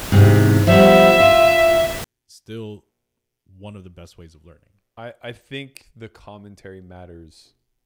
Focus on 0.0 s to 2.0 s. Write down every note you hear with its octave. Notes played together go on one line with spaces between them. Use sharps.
E2 G#2 C3
F3 G3 B3 E5
F4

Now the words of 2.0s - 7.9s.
still one of the best ways of learning? I, I think the commentary matters